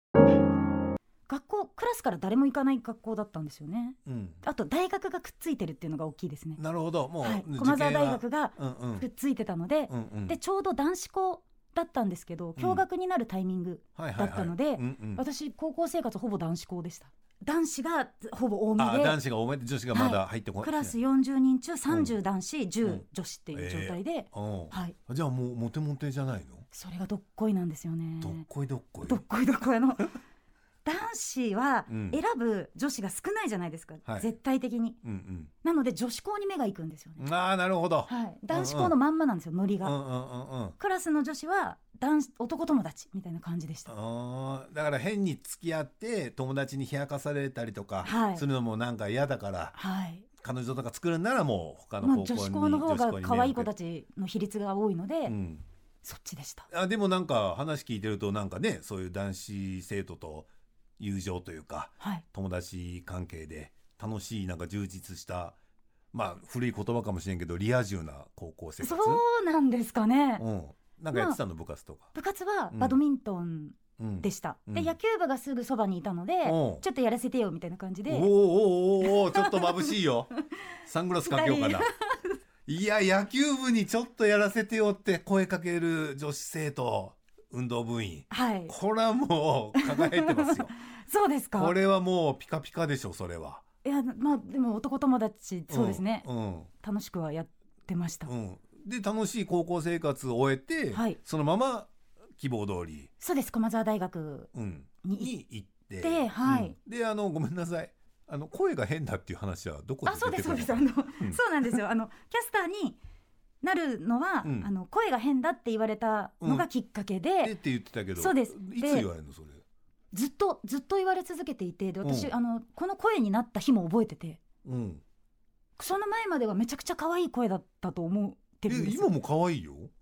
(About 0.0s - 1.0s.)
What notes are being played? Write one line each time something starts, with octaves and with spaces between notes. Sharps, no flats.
F2 D#3 G#3 C#4 A#4 C#5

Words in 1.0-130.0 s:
学校、クラスから誰も行かない学校だったんですよね。うん、あと、大学がくっついてるっていうのが大きいですね。なるほど。もう、駒沢大学がくっついてたので、で、ちょうど男子校だったんですけど、共学になるタイミングだったので私、高校生活ほぼ男子校でした。男子がほぼ多めあで、男子が多めで女子がまだ入ってこない、クラス40人中30男子、10女子っていう状態で、はい。じゃあもうモテモテじゃないの、それがどっこいなんですよね。どっこいどっこい。どっこいどっこい。あの、男子はうん選ぶ女子が少ないじゃないですか。はい絶対的に。うんなので女子校に目が行くんですよね。うんああなるほど、はい。男子校のまんまなんですよ、ノリが。うんうんうんうんクラスの女子は男子、男友達みたいな感じでした。だから変に付き合って友達に冷やかされたりとかはいするのもなんか嫌だから、はい。彼女とか作るんならもう他のもう高校に女子校の方が可愛い子たち、ちの比率が多いので、うん、そっちでした。あでもなんか話聞いてるとなんかねそういう男子生徒と友情というかはい。友達関係で楽しいなんか充実したまあ古い言葉かもしれんけどリア充な高校生活そうなんですかね。うん、なんかやってたの、部活とか。部活はバドミントンうんでした。うんで、野球部がすぐそばにいたので、うんちょっとやらせてよみたいな感じで、おーおーおーおーちょっと眩しいよ。サングラスかけようかな。いや、野球部にちょっとやらせてよって声かける女子生徒、運動部員。はい。これはもう輝いてますよ。そうですか？これはもうピカピカでしょ、それは。いや、まあ、でも男友達、そうですね。うん。楽しくはやってました。うん。で、楽しい高校生活を終えて、はいそのまま希望通り、そうです、駒沢大学。うん、にに行って。ではいうんで、あの、ごめんなさい。あの、声が変だっていう話はどこであ、そうです、出てくるそうです。あの、そうなんですよ。あの、キャスターになるのは、うんあの、声が変だって言われたのがきっかけえっで、て言ってたけど、そうですいつで言われるの、それ？ずっと、ずっと言われ続けていて、で、私、うんあの、この声になった日も覚えてて、うん。その前まではめちゃくちゃ可愛い声だったと思ってえるんです今も可愛いよ？